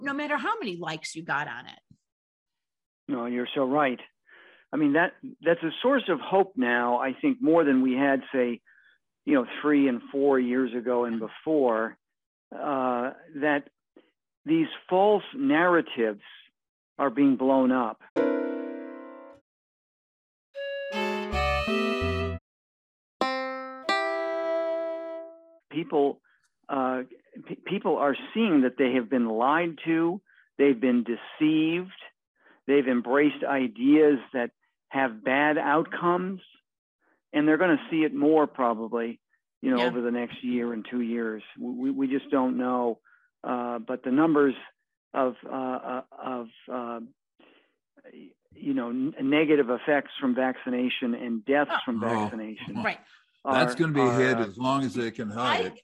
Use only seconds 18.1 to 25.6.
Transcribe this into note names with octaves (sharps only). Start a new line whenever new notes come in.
C4 D4 E4 A#4 B4 C#5
C#5
G#3 F#4 A4
C#2 D5 D#5 F#5 E6
A3 B3 G4 E5
F2
C4
E4 G4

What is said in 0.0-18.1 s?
No matter how many likes you got on it. No, you're so right. I mean that that's a source of hope now. I think more than we had, say, you know, three and four years ago and before. Uh, that these false narratives are being blown up.